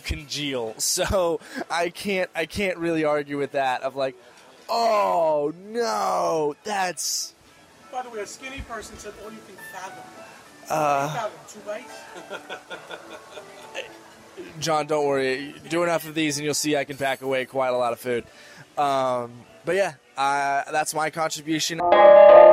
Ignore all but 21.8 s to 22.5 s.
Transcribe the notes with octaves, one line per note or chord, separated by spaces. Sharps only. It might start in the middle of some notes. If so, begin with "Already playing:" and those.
Already playing: F3
G#3 D5
D#5
F3
D#5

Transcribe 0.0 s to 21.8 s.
congeal. So I can't, I can't really argue with that. Of like, oh no, that's. By the way, a skinny person said all you can fathom. Uh, fathom two bites. John, don't worry. Do enough of these, and you'll see I can pack away quite a lot of food. Um, but yeah, uh, that's my contribution.